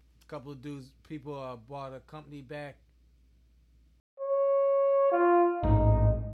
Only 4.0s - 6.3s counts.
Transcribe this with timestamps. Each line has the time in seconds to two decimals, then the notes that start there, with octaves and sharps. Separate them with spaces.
4.20 C#5
5.12 F4
5.63 A1 G#2 D#4